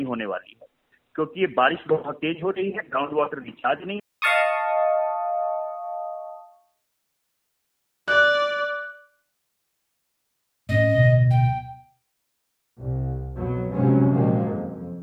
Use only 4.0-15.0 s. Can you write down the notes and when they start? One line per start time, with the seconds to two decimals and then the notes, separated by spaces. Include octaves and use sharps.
4.22 D#5 F5 A5 C#6 D#6
8.08 D5 F#6
10.69 A2 C#4 D#5
10.95 D1 B2
11.31 G5
12.76 C2
13.35 F2 B2 F#3 B3
13.73 C3 F3 F#3 G#3 B3 C#4
14.10 A#2 D#3 F3 F#3 G#3 A#3
14.45 F2